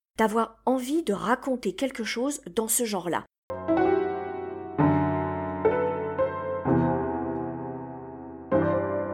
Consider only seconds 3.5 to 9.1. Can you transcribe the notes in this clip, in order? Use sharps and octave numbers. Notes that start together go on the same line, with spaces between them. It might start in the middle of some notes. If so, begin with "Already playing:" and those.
Already playing: F#2 C5
E4
F#4
G4
F#2 D3
A4
B4
C5
E2 C3 E3
G2 E3 C5
D5
C5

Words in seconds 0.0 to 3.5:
d'avoir envie de raconter quelque chose dans ce genre-là.